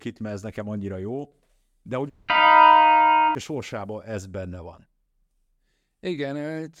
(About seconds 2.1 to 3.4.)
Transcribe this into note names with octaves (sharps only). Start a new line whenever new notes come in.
D#4 F5 B5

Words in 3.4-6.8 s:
a sorsában ez benne van. Igen,